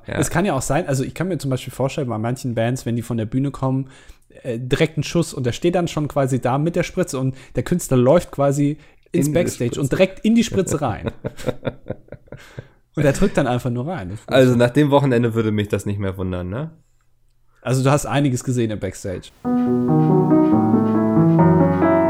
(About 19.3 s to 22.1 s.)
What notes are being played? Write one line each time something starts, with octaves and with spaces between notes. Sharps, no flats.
B3
B2
D#3
F#3
D#4
A2
A3
E4
E3
F#2
C#4
E4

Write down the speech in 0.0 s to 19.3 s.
Ja. Es kann ja auch sein, also ich kann mir zum Beispiel vorstellen, bei manchen Bands, wenn die von der Bühne kommen, äh, direkt ein Schuss und der steht dann schon quasi da mit der Spritze und der Künstler läuft quasi ins In Backstage und direkt in die Spritze rein. und er drückt dann einfach nur rein. Also nach dem Wochenende würde mich das nicht mehr wundern, ne? Also du hast einiges gesehen im Backstage.